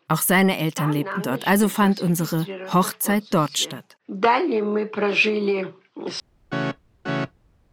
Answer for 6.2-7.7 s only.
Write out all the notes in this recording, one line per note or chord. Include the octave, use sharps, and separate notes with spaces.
C#3 E3 A3 C#4 F#4
C#3 E3 A3 C#4 F#4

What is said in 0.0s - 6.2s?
Auch seine Eltern lebten dort, also fand unsere Hochzeit dort statt.